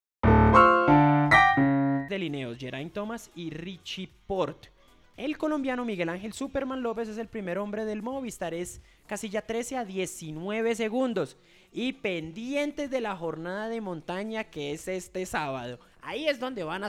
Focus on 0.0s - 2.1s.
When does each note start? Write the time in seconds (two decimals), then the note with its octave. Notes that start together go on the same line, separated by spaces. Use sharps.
0.23 D1 A4
0.52 F4 C5 C6 C#6 E6 F6
0.88 D3 D4 F5
1.31 F#5 G5 D6 A#6 B6
1.57 C#3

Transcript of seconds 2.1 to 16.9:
de Ineos, Geraint Thomas y Richie Port. El colombiano Miguel Ángel Superman López es el primer hombre del Movistar, es casilla 13 a 19 segundos. Y pendientes de la jornada de montaña que es este sábado. Ahí es donde van a